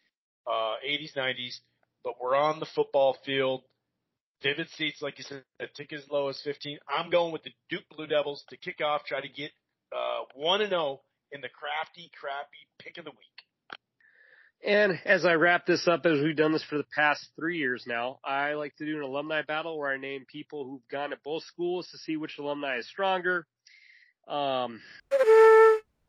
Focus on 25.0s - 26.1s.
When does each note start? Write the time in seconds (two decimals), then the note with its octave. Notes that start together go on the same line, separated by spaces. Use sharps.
25.12 C#5
25.19 C5
25.26 A4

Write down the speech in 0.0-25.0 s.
uh, 80s, 90s, but we're on the football field. Vivid seats, like you said, a ticket as low as 15. I'm going with the Duke Blue Devils to kick off, try to get uh, 1 and 0 in the crafty, crappy pick of the week. And as I wrap this up, as we've done this for the past three years now, I like to do an alumni battle where I name people who've gone to both schools to see which alumni is stronger. Um,